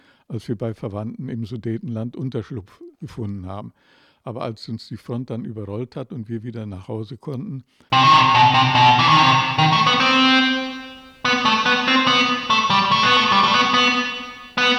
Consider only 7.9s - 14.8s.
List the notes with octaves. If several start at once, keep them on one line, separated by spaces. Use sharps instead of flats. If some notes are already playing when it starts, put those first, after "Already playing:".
C3
D#3
C3
B2
C3
B2
E3
D#3
C3
D#3
A3
B3
C4
B3
A3
B3
C4
B3
A3
G3
A3
B3
A3
G3
A3
B3
B3
B3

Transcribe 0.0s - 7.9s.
als wir bei Verwandten im Sudetenland Unterschlupf gefunden haben. Aber als uns die Front dann überrollt hat und wir wieder nach Hause konnten,